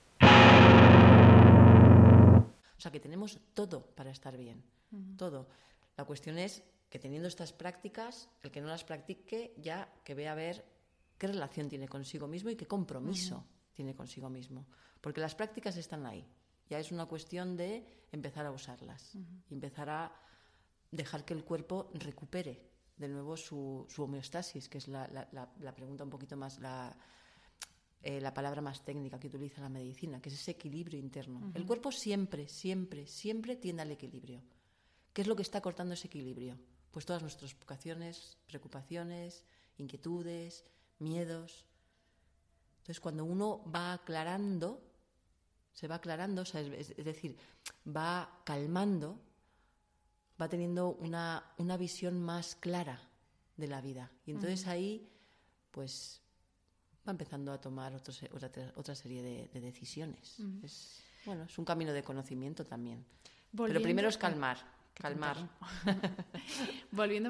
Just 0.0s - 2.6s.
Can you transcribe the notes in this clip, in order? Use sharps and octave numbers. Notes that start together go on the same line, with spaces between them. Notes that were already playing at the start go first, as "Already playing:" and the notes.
F#2 A#2 A3 C4 F#4 G#5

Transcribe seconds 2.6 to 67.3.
O sea que tenemos todo para estar bien. Todo. La cuestión es que teniendo estas prácticas, el que no las practique ya que vea a ver qué relación tiene consigo mismo y qué compromiso tiene consigo mismo. Porque las prácticas están ahí. Ya es una cuestión de empezar a usarlas empezar a dejar que el cuerpo recupere de nuevo su, homeostasis, que es la, pregunta un poquito más, eh, la, palabra más técnica que utiliza la medicina, que es ese equilibrio interno. El cuerpo siempre, siempre, siempre tiende al equilibrio. ¿Qué es lo que está cortando ese equilibrio? Pues todas nuestras vocaciones, preocupaciones, inquietudes, miedos. Entonces, cuando uno va aclarando, se va aclarando, es, decir, va calmando, va teniendo una, visión más clara de la vida. Y entonces ahí, pues, va empezando a tomar otra, otra serie de, decisiones. es, bueno, es un camino de conocimiento también. Pero primero es calmar. Calmar. Volviendo,